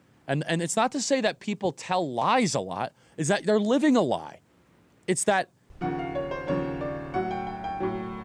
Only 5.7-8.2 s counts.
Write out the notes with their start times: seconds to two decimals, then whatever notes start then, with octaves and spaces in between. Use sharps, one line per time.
5.81 D#2 C#3 F3 F#5
5.99 F5
6.15 C#5
6.31 C5
6.47 D#2 C#3 F3 C#5
6.81 D5
7.14 A2 F#3 F#5
7.31 G5
7.47 G5
7.64 G5
7.80 A2 F#3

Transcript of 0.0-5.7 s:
And and it's not to say that people tell lies a lot; is that they're living a lie. It's that